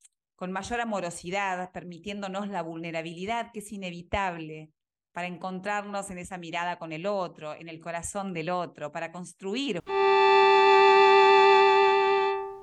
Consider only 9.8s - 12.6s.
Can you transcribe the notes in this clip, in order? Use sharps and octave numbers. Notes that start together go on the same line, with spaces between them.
G4 A5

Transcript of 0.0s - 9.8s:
con mayor amorosidad, permitiéndonos la vulnerabilidad que es inevitable para encontrarnos en esa mirada con el otro, en el corazón del otro, para construir